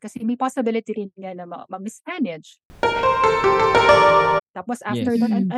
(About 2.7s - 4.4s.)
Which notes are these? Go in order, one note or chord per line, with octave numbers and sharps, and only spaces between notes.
A#4
C5
A4
G4
A4
A#4
D5